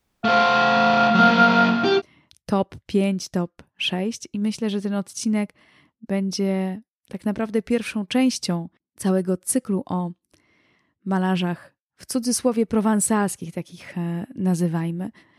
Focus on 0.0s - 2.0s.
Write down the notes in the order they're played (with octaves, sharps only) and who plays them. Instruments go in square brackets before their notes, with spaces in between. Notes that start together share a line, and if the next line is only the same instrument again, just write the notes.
[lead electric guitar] A3 C5 [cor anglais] F5
[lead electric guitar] F#3 A#3
G4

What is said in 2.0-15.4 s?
top 5, top 6 i myślę, że ten odcinek będzie tak naprawdę pierwszą częścią całego cyklu o malarzach w cudzysłowie prowansalskich, takich e, nazywajmy,